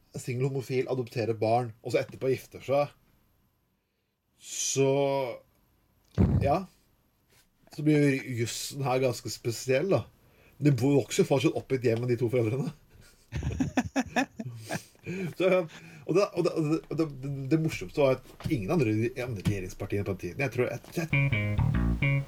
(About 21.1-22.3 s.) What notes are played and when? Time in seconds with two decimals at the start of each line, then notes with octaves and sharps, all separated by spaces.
21.13 C#3
21.32 G#2
21.58 D1
21.74 A#1
22.02 C#3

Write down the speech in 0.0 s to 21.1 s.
singel homofil adopterer barn, og så etterpå gifter seg, så Ja. Så blir jussen her ganske spesiell, da. De vokser fortsatt opp i et hjem med de to foreldrene. så og, det, og, det, og det, det, morsomste var at ingen andre, andre regjeringspartiene på den tiden jeg tror, jeg, jeg